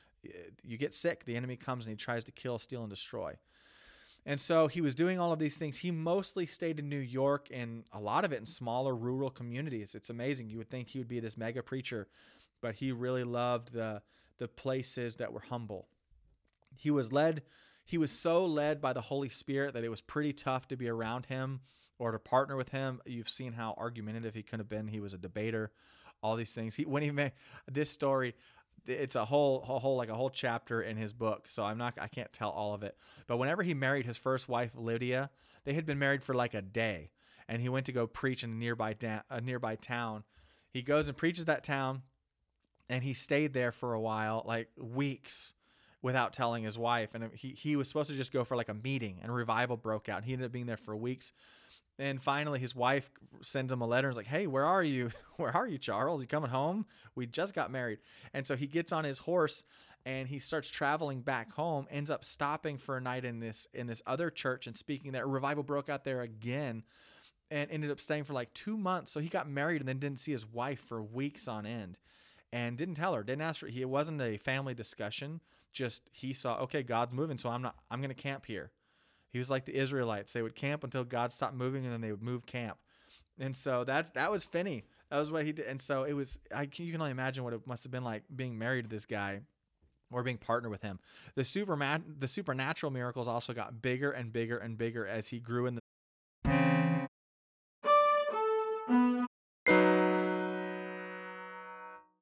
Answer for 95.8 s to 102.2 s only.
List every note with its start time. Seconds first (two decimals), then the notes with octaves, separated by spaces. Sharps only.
96.45 C#3 E3 C4
97.85 D5
98.33 A4
98.89 B3
99.67 F#3 D#4 B4 C7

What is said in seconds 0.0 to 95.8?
eh, you get sick. The enemy comes and he tries to kill, steal, and destroy. And so he was doing all of these things. He mostly stayed in New York and a lot of it in smaller rural communities. It's amazing. You would think he would be this mega preacher, but he really loved the the places that were humble. He was led he was so led by the Holy Spirit that it was pretty tough to be around him or to partner with him. You've seen how argumentative he could have been. He was a debater, all these things. He when he made this story, it's a whole, a whole like a whole chapter in his book so i'm not i can't tell all of it. But whenever he married his first wife lydia they had been married for like a day and he went to go preach in a nearby da- a nearby town. He goes and preaches that town and he stayed there for a while like weeks without telling his wife. And he, he was supposed to just go for like a meeting and revival broke out. And he ended up being there for weeks and finally, his wife sends him a letter and is like, Hey, where are you? Where are you, Charles? You coming home? We just got married. And so he gets on his horse and he starts traveling back home, ends up stopping for a night in this in this other church and speaking there. Revival broke out there again and ended up staying for like two months. So he got married and then didn't see his wife for weeks on end and didn't tell her, didn't ask for it wasn't a family discussion. Just he saw, okay, God's moving, so I'm not I'm gonna camp here. He was like the Israelites. They would camp until God stopped moving and then they would move camp. And so that's that was Finney. That was what he did. And so it was I you can only imagine what it must have been like being married to this guy or being partnered with him. The super the supernatural miracles also got bigger and bigger and bigger as he grew in the